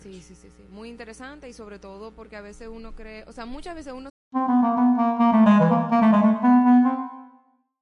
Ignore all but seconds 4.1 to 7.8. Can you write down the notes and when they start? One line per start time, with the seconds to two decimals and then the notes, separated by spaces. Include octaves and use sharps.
4.35 C4
4.48 B3
4.62 A#3
4.77 B3
4.97 A#3
5.19 A#3
5.32 A3
5.46 G#3
5.60 E3
5.71 A#3
5.91 A#3
6.02 A3
6.13 G#3
6.23 A3
6.44 B3
6.64 B3
6.85 C4